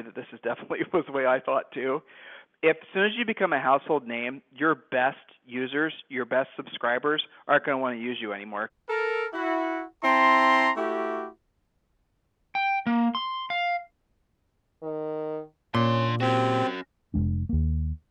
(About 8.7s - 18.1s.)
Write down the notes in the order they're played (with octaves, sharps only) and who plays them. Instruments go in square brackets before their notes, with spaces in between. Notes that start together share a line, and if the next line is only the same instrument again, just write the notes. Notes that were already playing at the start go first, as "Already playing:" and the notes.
[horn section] A4 A#4
E4 F#4
C4 E4 A5 A#5 C6
A3 E4 F#4 G4
[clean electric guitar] G5
A#3
C6
F5
[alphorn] D#3
[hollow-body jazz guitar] A#2 [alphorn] C#4 [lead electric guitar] D4 C6
[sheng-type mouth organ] C4 [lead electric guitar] C#4 F#4 [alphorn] G4
[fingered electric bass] F1 G#2 G#3 D4
D#2 A#3